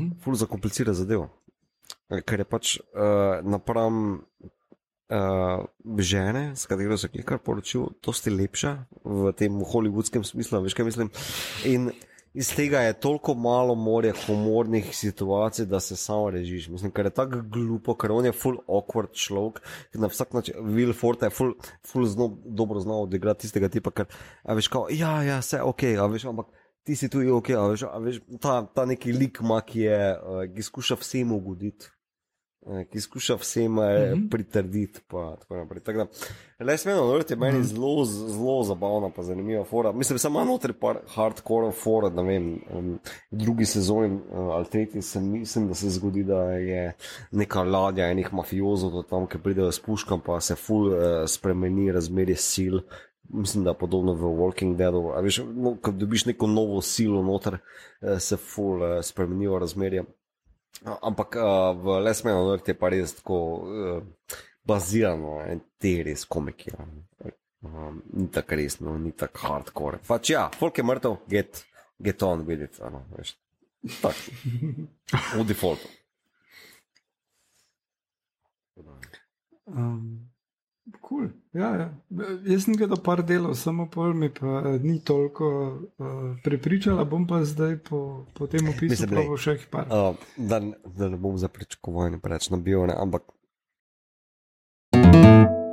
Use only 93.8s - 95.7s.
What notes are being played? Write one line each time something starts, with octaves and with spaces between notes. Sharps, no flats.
B2
F2
E3
A2